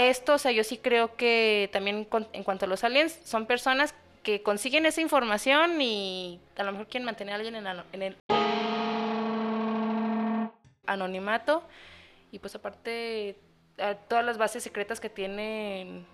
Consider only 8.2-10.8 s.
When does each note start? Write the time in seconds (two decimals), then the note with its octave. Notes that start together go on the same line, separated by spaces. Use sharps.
8.30 A3 A#3 G#4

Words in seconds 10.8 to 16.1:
anonimato. Y pues aparte, todas las bases secretas que tienen